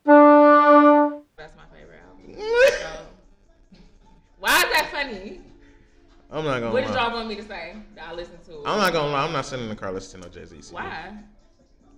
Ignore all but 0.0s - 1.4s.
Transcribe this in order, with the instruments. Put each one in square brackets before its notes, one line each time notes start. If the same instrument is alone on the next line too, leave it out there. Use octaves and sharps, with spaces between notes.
[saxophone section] D4